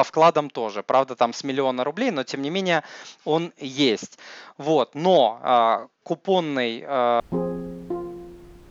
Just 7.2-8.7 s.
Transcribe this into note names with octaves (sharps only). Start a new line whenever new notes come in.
F3 C4 G#4
F4